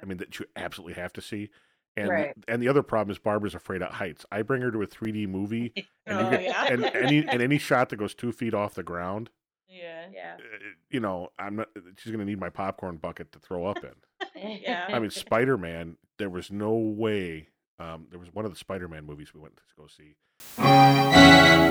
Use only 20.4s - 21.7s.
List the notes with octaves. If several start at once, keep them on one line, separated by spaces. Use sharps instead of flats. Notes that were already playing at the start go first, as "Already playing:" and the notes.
C#3 G5
E2 C#4 E5 F#5 B6